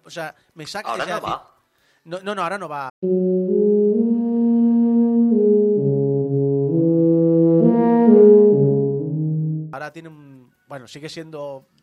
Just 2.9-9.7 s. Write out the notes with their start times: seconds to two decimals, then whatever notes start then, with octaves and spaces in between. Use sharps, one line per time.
3.03 F#3
3.48 G#3
3.95 A#3
5.32 G#3
5.78 C#3
6.24 C#3
6.70 E3
7.62 A#3
8.08 G#3
8.54 C#3
9.00 D#3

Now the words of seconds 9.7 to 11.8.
Ahora tiene un. Bueno, sigue siendo